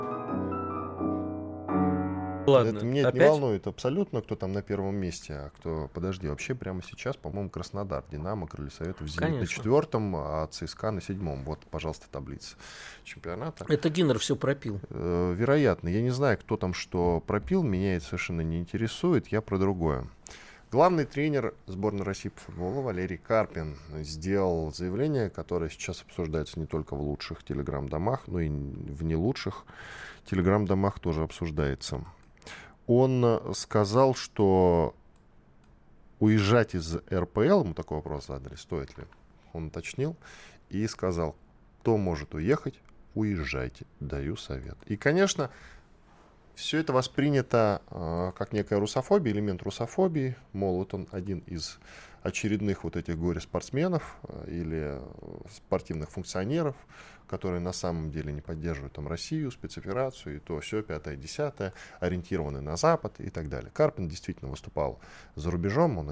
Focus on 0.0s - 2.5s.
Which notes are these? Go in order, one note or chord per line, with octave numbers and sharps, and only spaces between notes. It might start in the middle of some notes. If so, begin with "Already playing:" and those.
Already playing: B2 G#3 B3 D6
D#6
F#2 D#3 G3 B3 D#6
E6
D6
D#6
F#2 D#3 G#3 B3 D6
F#2 D3 F#3 D6